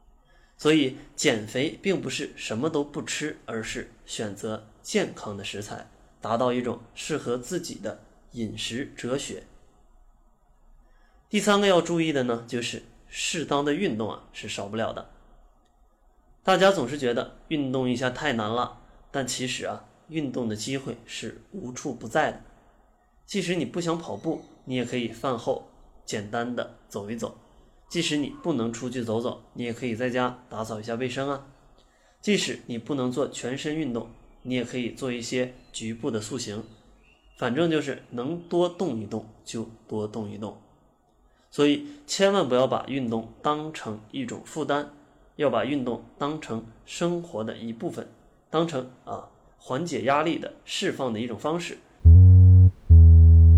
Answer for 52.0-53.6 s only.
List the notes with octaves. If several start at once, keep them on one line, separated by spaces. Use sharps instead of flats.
E2
F#2
E2